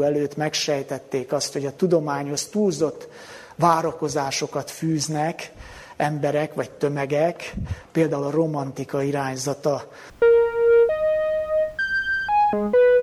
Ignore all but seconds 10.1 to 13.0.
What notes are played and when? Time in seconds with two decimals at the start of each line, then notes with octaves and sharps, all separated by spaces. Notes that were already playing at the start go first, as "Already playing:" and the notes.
10.22 A#4
10.89 D#5
11.79 G6
12.29 G#5
12.53 G#3
12.73 B4